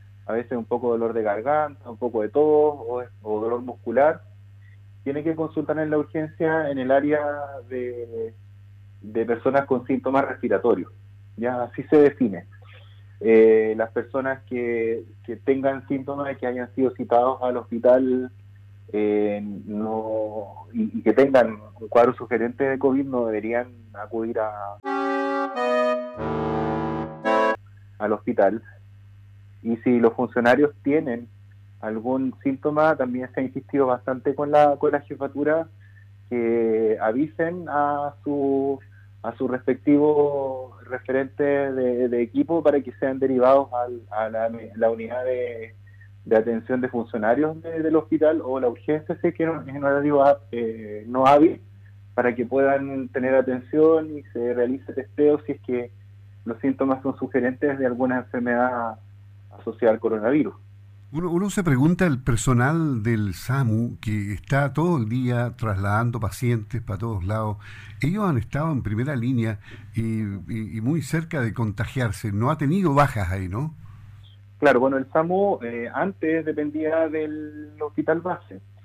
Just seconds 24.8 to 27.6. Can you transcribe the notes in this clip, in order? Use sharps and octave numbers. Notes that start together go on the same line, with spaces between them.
C#4 G4
B3 D#5
D#2 A2
A3 C4 E4 C#5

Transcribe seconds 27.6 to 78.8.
al hospital. Y si los funcionarios tienen algún síntoma, también se ha insistido bastante con la, con la jefatura que avisen a su a su respectivo referente de, equipo para que sean derivados a la, unidad de, atención de funcionarios del hospital o la urgencia si es que no, es un horario eh, no hábil para que puedan tener atención y se realice testeo si es que los síntomas son sugerentes de alguna enfermedad asociada al coronavirus. Uno, se pregunta el personal del SAMU que está todo el día trasladando pacientes para todos lados. Ellos han estado en primera línea y, muy cerca de contagiarse. No ha tenido bajas ahí, ¿no? Claro, bueno, el SAMU eh, antes dependía del hospital base.